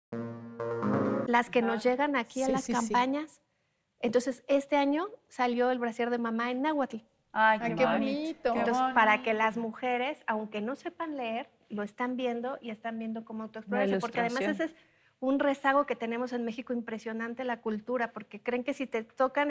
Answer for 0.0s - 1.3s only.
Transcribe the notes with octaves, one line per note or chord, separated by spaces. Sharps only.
A#2
A#2
A#2
G#2 C3
A#2 C#3
A#2 C#3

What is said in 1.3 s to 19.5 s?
Las que nos llegan aquí a las campañas. Entonces, este año salió el brasier de mamá en náhuatl. Ay, qué, bonito. Entonces, para que las mujeres, aunque no sepan leer, lo están viendo y están viendo cómo autoexplorarse. Porque además ese es un rezago que tenemos en México impresionante, la cultura, porque creen que si te tocan